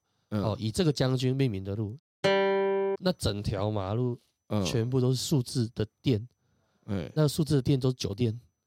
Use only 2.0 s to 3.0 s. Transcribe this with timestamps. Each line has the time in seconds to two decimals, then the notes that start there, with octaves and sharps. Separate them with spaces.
2.24 G3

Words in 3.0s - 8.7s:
那整条马路嗯，全部都是数字的店，哎，那数字的店都是酒店，